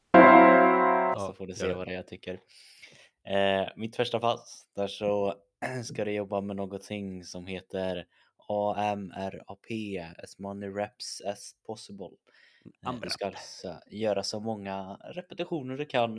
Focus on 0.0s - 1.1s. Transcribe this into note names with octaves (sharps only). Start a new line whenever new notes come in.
F#3 C4 E4 C5 F5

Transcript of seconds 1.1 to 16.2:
ja, så får du se vad det är jag tycker. Eh, mitt första pass, där så ska du jobba med någonting som heter AMRAP, as many reps as possible. Eh, du ska alltså göra så många repetitioner du kan